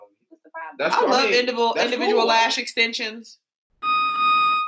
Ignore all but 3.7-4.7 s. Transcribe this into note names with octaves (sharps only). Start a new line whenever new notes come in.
D#6
D#6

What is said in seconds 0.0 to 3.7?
What's the problem? That's I what love mean. individual That's individual cool. lash extensions.